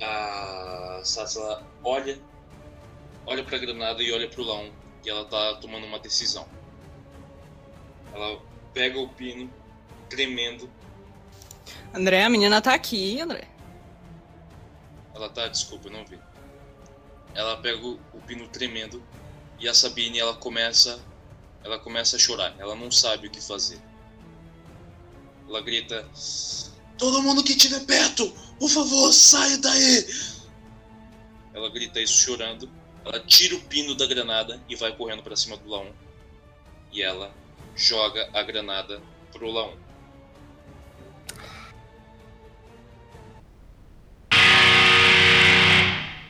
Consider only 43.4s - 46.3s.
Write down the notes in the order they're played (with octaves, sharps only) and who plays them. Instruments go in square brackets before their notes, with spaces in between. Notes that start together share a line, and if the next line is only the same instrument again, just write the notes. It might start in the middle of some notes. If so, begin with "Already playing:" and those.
[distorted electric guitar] F#2 D#3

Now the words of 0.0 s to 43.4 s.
A Sansa ela olha. Olha pra granada e olha pro Laon. E ela tá tomando uma decisão. Ela pega o pino, tremendo. André, a menina tá aqui, André. Ela tá, desculpa, eu não vi. Ela pega o, o pino tremendo e a Sabine ela começa ela começa a chorar. Ela não sabe o que fazer. Ela grita: Todo mundo que estiver perto, por favor, saia daí! Ela grita isso chorando. Ela tira o pino da granada e vai correndo para cima do Laon. E ela joga a granada pro Laon.